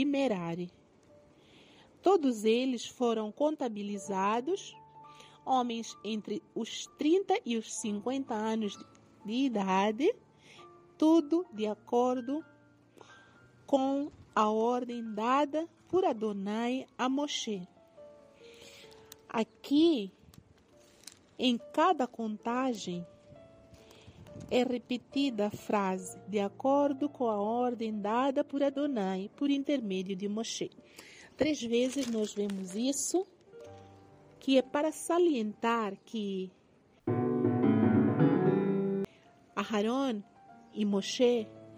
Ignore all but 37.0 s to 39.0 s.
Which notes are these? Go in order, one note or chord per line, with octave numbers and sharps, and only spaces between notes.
B2 D3
B2 D3
A2 C#3
G2 B2
A2 C#3
B2 D3
C#3 E3
D3 F#3
E3 G3